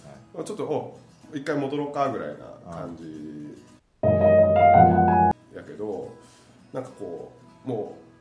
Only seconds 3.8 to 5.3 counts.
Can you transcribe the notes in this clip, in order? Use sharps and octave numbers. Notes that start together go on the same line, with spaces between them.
F#2 D#3 G#3 D#5
D#5
D#5
F5
F#2 F3 G#3 B3 F#5
F#5
G#5